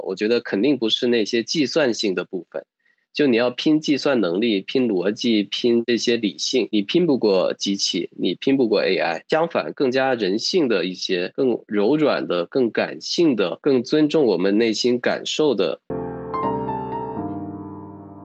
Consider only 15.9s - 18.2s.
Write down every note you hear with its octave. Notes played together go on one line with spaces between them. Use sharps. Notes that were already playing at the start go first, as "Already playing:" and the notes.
Already playing: D2 C3 F3 A3 C4
C6
D2 C3 G3 A#5
A5
A#5
G2 D#3 A#3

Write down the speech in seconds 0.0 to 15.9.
我觉得肯定不是那些计算性的部分，就你要拼计算能力、拼逻辑、拼这些理性，你拼不过机器，你拼不过 AI。相反，更加人性的一些、更柔软的、更感性的、更尊重我们内心感受的。